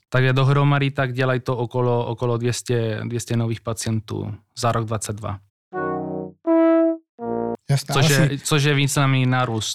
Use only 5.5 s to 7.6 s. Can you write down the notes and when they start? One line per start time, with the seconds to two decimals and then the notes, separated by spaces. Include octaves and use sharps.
5.74 F#2 D#3 F#3 F#4
6.46 E4
7.20 A#1 A#2 A#3